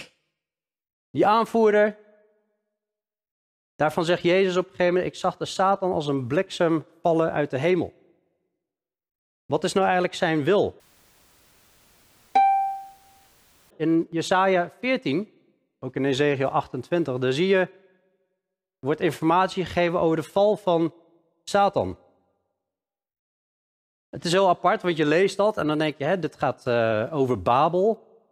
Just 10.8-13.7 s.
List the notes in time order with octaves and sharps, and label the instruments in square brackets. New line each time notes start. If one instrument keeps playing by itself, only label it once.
[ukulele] G5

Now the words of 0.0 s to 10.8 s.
Die aanvoerder, daarvan zegt Jezus op een gegeven moment, ik zag de Satan als een bliksem vallen uit de hemel. Wat is nou eigenlijk zijn wil?